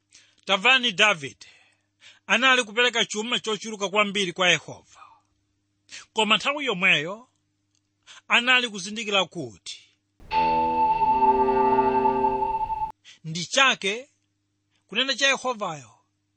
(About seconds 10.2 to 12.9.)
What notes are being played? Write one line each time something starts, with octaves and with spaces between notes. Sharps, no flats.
E2 A5
C3 A#3 G4